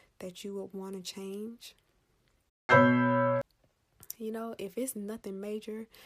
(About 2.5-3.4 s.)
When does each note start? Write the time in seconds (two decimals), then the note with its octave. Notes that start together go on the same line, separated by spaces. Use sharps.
2.69 B2 C#5 B5 E6 G6 C7